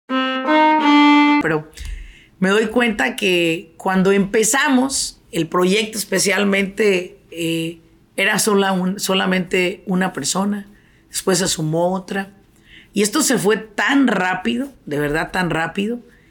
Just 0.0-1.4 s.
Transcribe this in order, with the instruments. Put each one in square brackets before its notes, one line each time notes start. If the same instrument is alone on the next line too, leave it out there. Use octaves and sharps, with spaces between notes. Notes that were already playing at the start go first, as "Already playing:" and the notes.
[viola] C4
D#4
D4